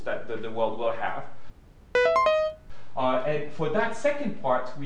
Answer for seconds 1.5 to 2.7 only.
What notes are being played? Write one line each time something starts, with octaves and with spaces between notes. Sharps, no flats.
B4
E5
C6
D#5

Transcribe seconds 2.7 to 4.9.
Uh, and for that second part, we